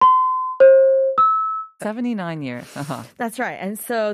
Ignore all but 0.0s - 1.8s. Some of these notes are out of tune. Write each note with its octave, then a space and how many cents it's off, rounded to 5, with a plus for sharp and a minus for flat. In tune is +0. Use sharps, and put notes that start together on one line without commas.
C6 -35
C5 +35
E6 -25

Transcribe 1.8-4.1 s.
79 years. Uh-huh. That's right. And so